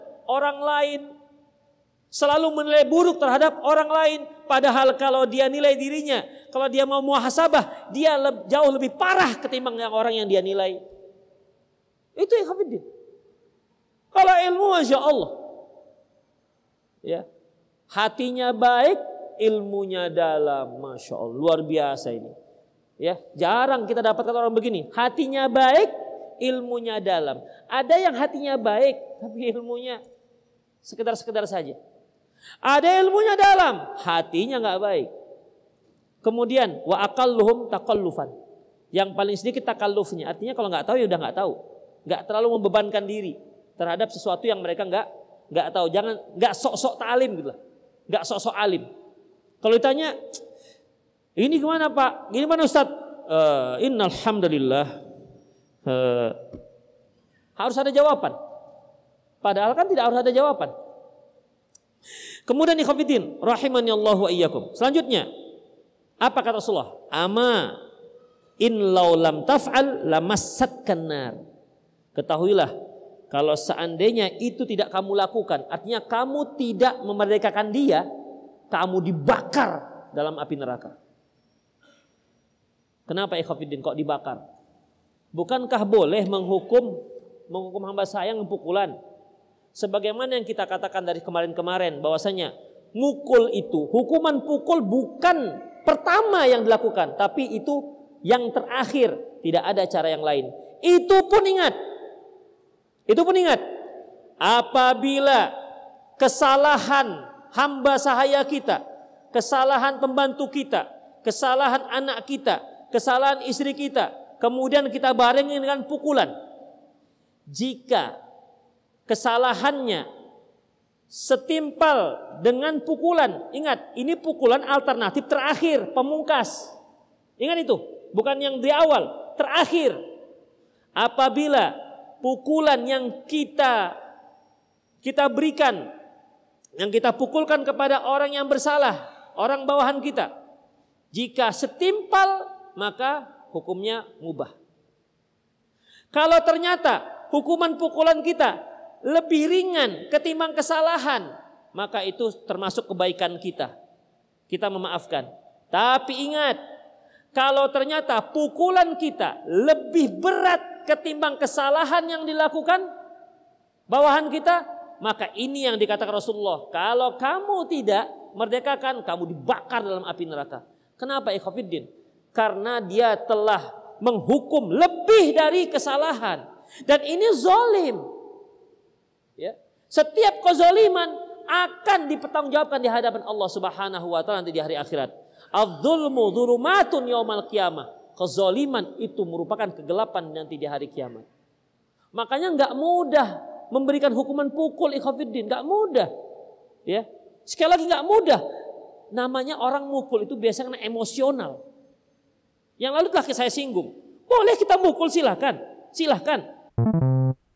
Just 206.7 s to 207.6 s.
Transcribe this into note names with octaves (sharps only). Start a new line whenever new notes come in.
A#2
A3
E3
C3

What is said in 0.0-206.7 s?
orang lain, selalu menilai buruk terhadap orang lain. Padahal kalau dia nilai dirinya, kalau dia mau muhasabah, dia jauh lebih parah ketimbang yang orang yang dia nilai. Itu yang hafidin. Kalau ilmu Masya Allah. Ya. Hatinya baik, ilmunya dalam. Masya Allah. Luar biasa ini. Ya, jarang kita dapatkan orang begini. Hatinya baik, ilmunya dalam. Ada yang hatinya baik, tapi ilmunya Sekedar-sekedar saja. Ada ilmunya dalam, hatinya nggak baik. Kemudian wa akalluhum takallufan. Yang paling sedikit takallufnya, artinya kalau nggak tahu ya udah nggak tahu. Nggak terlalu membebankan diri terhadap sesuatu yang mereka nggak nggak tahu. Jangan nggak sok-sok talim gitu lah. Nggak sok-sok alim. Kalau ditanya, ini gimana Pak? Ini mana Ustaz? Uh, Innalhamdulillah. Uh, harus ada jawaban. Padahal kan tidak harus ada jawaban. Kemudian ikhwatiddin rahimani Allah wa iyyakum. Selanjutnya apa kata Rasulullah? Ama in law lam taf'al lamassatkan nar. Ketahuilah kalau seandainya itu tidak kamu lakukan, artinya kamu tidak memerdekakan dia, kamu dibakar dalam api neraka. Kenapa ikhwatiddin kok dibakar? Bukankah boleh menghukum menghukum hamba sayang pukulan? Sebagaimana yang kita katakan dari kemarin-kemarin bahwasanya mukul itu hukuman pukul bukan pertama yang dilakukan, tapi itu yang terakhir, tidak ada cara yang lain. Itu pun ingat. Itu pun ingat. Apabila kesalahan hamba sahaya kita, kesalahan pembantu kita, kesalahan anak kita, kesalahan istri kita, kemudian kita barengi dengan pukulan. Jika kesalahannya setimpal dengan pukulan. Ingat, ini pukulan alternatif terakhir, pemungkas. Ingat itu, bukan yang di awal, terakhir. Apabila pukulan yang kita kita berikan, yang kita pukulkan kepada orang yang bersalah, orang bawahan kita, jika setimpal maka hukumnya mubah. Kalau ternyata hukuman pukulan kita lebih ringan ketimbang kesalahan, maka itu termasuk kebaikan kita. Kita memaafkan. Tapi ingat, kalau ternyata pukulan kita lebih berat ketimbang kesalahan yang dilakukan bawahan kita, maka ini yang dikatakan Rasulullah. Kalau kamu tidak merdekakan, kamu dibakar dalam api neraka. Kenapa ikhwafiddin? Karena dia telah menghukum lebih dari kesalahan. Dan ini zolim. Ya. Setiap kezaliman akan dipertanggungjawabkan di hadapan Allah Subhanahu wa taala nanti di hari akhirat. Adzulmu dzulumatun yaumal qiyamah. Kezaliman itu merupakan kegelapan nanti di hari kiamat. Makanya nggak mudah memberikan hukuman pukul ikhafiddin, nggak mudah. Ya, sekali lagi nggak mudah. Namanya orang mukul itu biasanya emosional. Yang lalu telah saya singgung. Boleh kita mukul silahkan, silahkan.